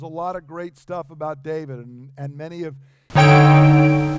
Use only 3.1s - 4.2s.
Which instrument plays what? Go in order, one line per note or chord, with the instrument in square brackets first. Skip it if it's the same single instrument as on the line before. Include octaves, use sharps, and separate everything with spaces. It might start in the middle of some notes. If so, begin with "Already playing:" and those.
[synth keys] D3 D#4 C#5 G5 E6 D7